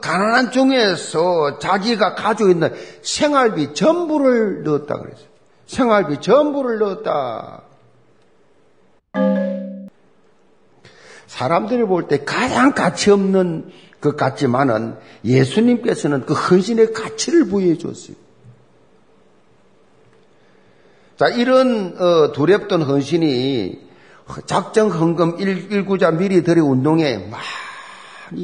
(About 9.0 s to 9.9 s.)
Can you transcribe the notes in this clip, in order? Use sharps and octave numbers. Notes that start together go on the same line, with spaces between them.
G3 C4 C5
C#5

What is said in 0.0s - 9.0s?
가난한 중에서 자기가 가지고 있는 생활비 전부를 넣었다 그랬어요. 생활비 전부를 넣었다.